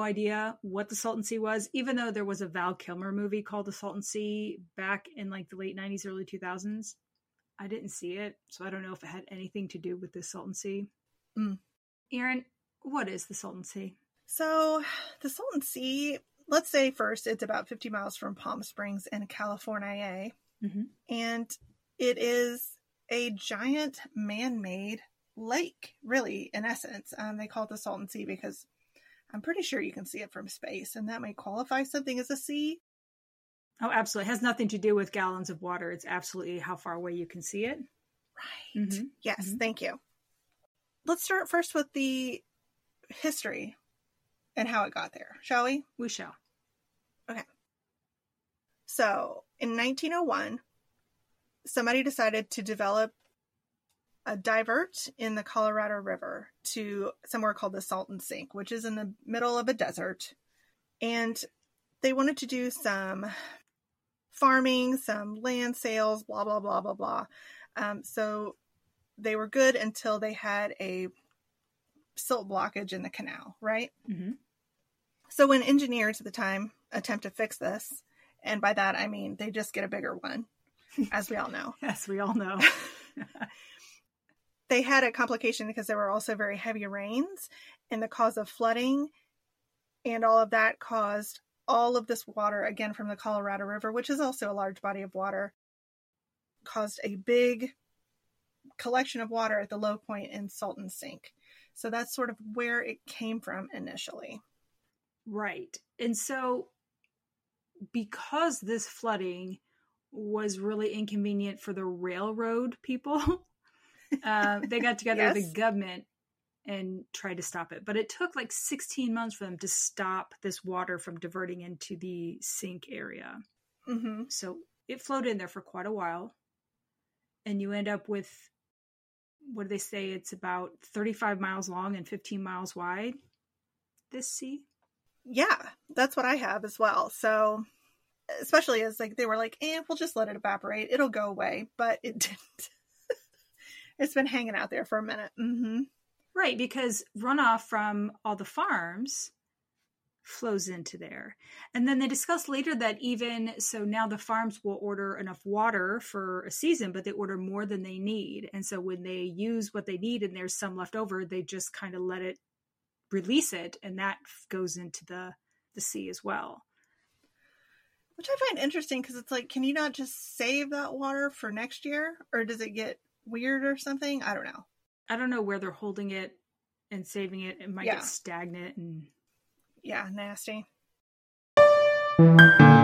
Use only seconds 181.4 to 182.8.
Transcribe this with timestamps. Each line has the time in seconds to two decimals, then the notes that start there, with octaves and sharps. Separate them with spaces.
181.57 D5
182.19 E3
182.39 G6
182.59 A#2 D3